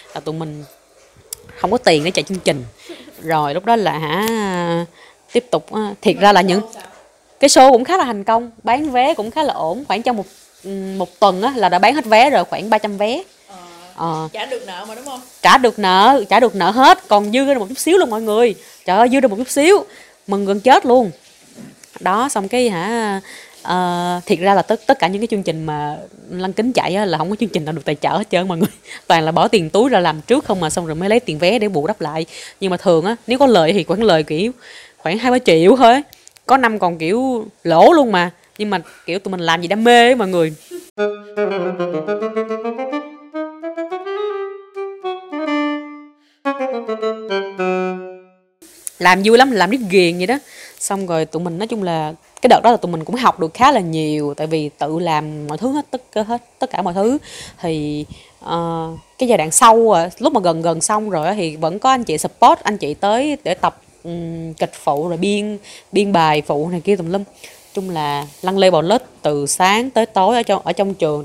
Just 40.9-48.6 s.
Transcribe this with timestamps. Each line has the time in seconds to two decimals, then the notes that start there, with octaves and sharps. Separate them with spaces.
40.99 G#3
41.37 G#3
41.45 F#3
41.51 G3
41.59 F3
41.65 F#3
41.79 F3
41.93 D#3
42.07 G#3
42.21 A3
42.36 A3
42.50 A3
42.64 A#3
42.78 C4
42.92 D4
43.34 D#4
43.63 E4
43.77 E4
43.91 F#4
44.05 G4
44.17 G#4
44.30 G4
44.76 G4
45.04 F#4
45.32 D4
45.39 D#4
45.46 D4
46.46 C#4
46.60 C4
46.73 A#3
46.88 A3
47.02 A3
47.30 G3
47.59 F#3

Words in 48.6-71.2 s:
Làm vui lắm làm riết ghiền vậy đó. Xong rồi tụi mình nói chung là cái đợt đó là tụi mình cũng học được khá là nhiều tại vì tự làm mọi thứ hết tất cả hết tất cả mọi thứ. Thì uh, cái giai đoạn sau à, lúc mà gần gần xong rồi thì vẫn có anh chị support anh chị tới để tập um, kịch phụ rồi biên biên bài phụ này kia tùm lum. Chung là lăn lê bò lết từ sáng tới tối ở trong ở trong trường